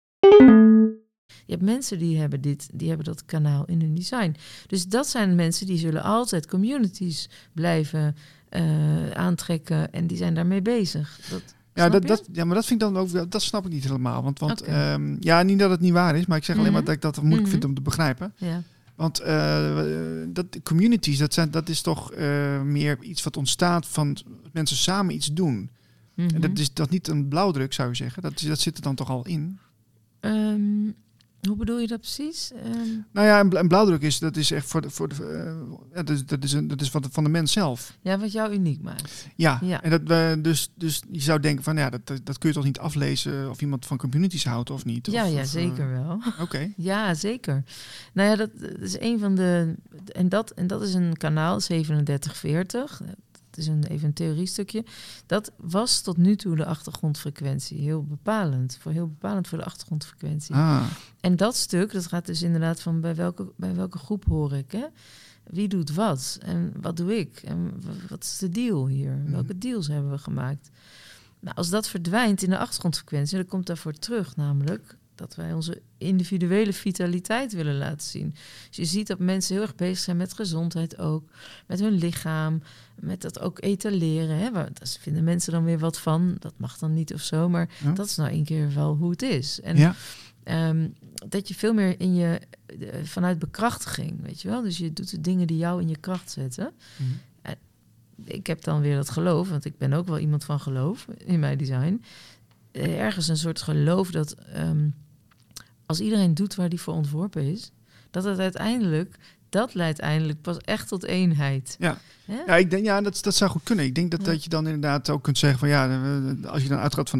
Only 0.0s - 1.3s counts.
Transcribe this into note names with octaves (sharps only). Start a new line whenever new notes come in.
G4
G#4
C4
A3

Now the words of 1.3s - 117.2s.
Je hebt mensen die hebben dit, die hebben dat kanaal in hun design. Dus dat zijn mensen die zullen altijd communities blijven uh, aantrekken en die zijn daarmee bezig. Dat, ja, dat, dat, ja, maar dat vind ik dan ook, dat snap ik niet helemaal. Want, want okay. um, ja, niet dat het niet waar is, maar ik zeg alleen mm -hmm. maar dat ik dat moeilijk mm -hmm. vind om te begrijpen. Ja. Want uh, dat, communities, dat, zijn, dat is toch uh, meer iets wat ontstaat van mensen samen iets doen. Mm -hmm. En dat is dat niet een blauwdruk, zou je zeggen. Dat, dat zit er dan toch al in? Um, hoe bedoel je dat precies? Um... Nou ja, een, blauwdruk is, dat is echt voor de, voor de, uh, ja, dat, is, dat is, een, dat is van de, van de mens zelf. Ja, wat jou uniek maakt. Ja, ja. en dat, we dus, dus je zou denken van, ja, dat, dat kun je toch niet aflezen of iemand van communities houdt of niet? Ja, of, ja of, zeker uh, wel. Oké. Okay. ja, zeker. Nou ja, dat, dat, is een van de, en dat, en dat is een kanaal 3740 is een, even een theoriestukje. Dat was tot nu toe de achtergrondfrequentie. Heel bepalend. Voor heel bepalend voor de achtergrondfrequentie. Ah. En dat stuk, dat gaat dus inderdaad van bij welke, bij welke groep hoor ik. Hè? Wie doet wat? En wat doe ik? En wat is de deal hier? Mm. Welke deals hebben we gemaakt? Nou, als dat verdwijnt in de achtergrondfrequentie, dan komt daarvoor terug namelijk dat wij onze individuele vitaliteit willen laten zien. Dus je ziet dat mensen heel erg bezig zijn met gezondheid ook, met hun lichaam, met dat ook etaleren. Hè? Daar vinden mensen dan weer wat van. Dat mag dan niet of zo, maar Ja. dat is nou een keer wel hoe het is. En Ja, Ehm, dat je veel meer in je eh, vanuit bekrachtiging, weet je wel. Dus je doet de dingen die jou in je kracht zetten. Mhm. Ik heb dan weer dat geloof, want ik ben ook wel iemand van geloof in mijn design. Eh, Ergens een soort geloof dat ehm, als iedereen doet waar die voor ontworpen is, dat het uiteindelijk dat leidt eindelijk pas echt tot eenheid. Ja. Ja, ik denk, ja dat, dat zou goed kunnen. Ik denk dat, Ja. dat je dan inderdaad ook kunt zeggen van ja, eh, als je dan uitgaat van